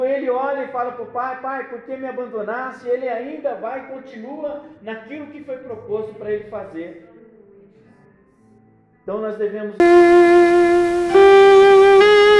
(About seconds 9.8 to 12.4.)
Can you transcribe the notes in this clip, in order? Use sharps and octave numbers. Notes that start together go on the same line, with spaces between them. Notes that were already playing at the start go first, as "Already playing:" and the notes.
Already playing: F4
G4
G#4